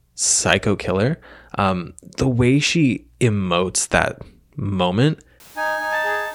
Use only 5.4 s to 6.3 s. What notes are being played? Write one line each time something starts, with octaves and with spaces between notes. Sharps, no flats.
D#4 G#5
D#4
A5
G#4